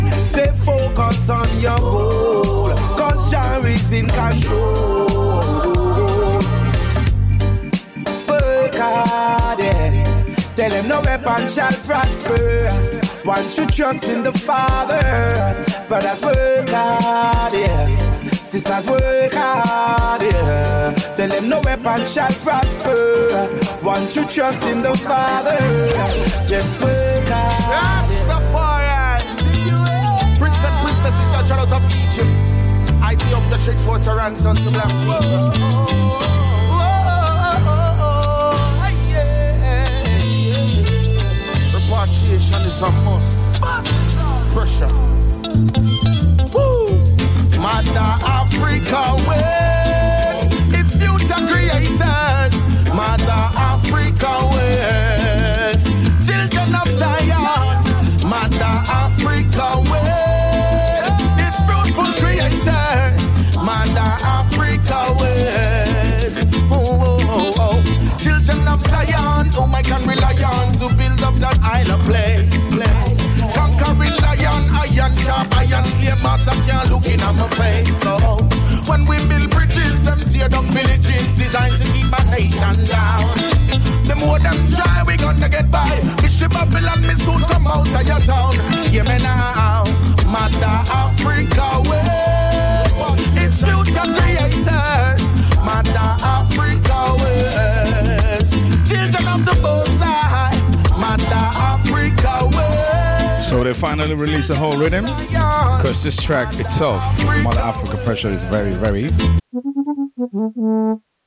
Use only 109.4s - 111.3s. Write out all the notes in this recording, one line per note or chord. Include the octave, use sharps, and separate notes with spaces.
B3
C#4
C#4
D4
C#4
B3
G3
A3
B3
A3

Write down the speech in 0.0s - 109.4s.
Stay focused on your goal. Cause Jah is in control. Work hard, yeah. Tell them no weapon shall prosper. One should trust in the Father. Brothers work hard, yeah. Sisters work hard, yeah. Tell them no weapon shall prosper. One you trust in the Father. Just work hard. Rastafari. Prince and princesses shall shout out of Egypt. Ethiopia shakes for to ransom to black people. Repatriation is a must. It's pressure. Woo! Mother Africa waits. It's future creators. Mother Africa waits. Children of Zion. Mother Africa waits. It's fruitful creators. Mother Africa waits. Oh, oh, oh, oh. oh. Children of Zion, whom I can rely on to build up that island place. Conquering lion, iron sharp, slave master can't look in my face. So when we build bridges, them tear down villages designed to keep my nation down. The more them try, we gonna get by. Bishop Babylon, me soon come out of your town. Hear me now, Mother Africa waits. It's future creators, Mother Africa They finally released the whole rhythm. Because this track itself, Mother Africa Pressure, is very, very